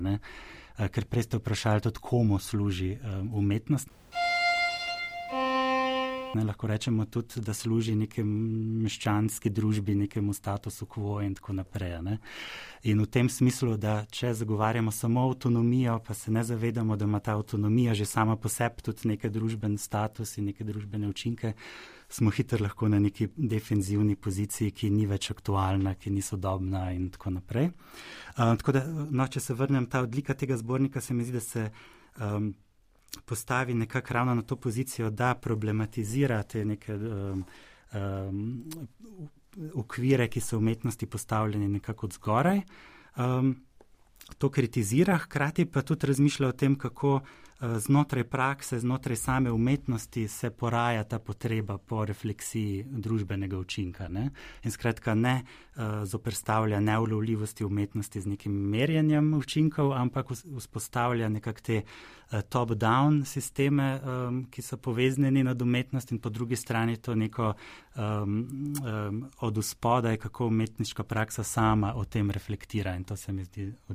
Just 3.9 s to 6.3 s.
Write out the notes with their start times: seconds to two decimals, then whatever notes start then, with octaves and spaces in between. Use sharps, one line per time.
4.15 F5
5.32 C4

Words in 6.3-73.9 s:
Ne? Lahko rečemo tudi, da služi nekem meščanski družbi, nekemu statusu quo in tako naprej. Ne? In v tem smislu, da če zagovarjamo samo avtonomijo, pa se ne zavedamo, da ima ta avtonomija že sama po sebi tudi neke družbene status in neke družbene učinke, smo hitro lahko na neki defenzivni poziciji, ki ni več aktualna, ki ni sodobna in tako naprej. Uh, tako da, no, če se vrnem ta odlika tega zbornika, se mi zdi, da se um, postavi nekako ravno na to pozicijo, da problematizirate neke um, um, okvire, ki so v umetnosti postavljeni nekako od zgoraj. Um, to kritizira, hkrati pa tudi razmišlja o tem, kako Eh, znotraj prakse, znotraj same umetnosti se poraja ta potreba po refleksiji družbenega učinka. Ne? In skratka ne uh, zoprstavlja neulovljivosti umetnosti z nekim merjenjem učinkov, ampak vzpostavlja nekak te uh, top-down sisteme, um, ki so poveznjeni nad umetnost in po drugi strani to neko um, um, od uspodaj, kako umetniška praksa sama o tem reflektira in to se mi zdi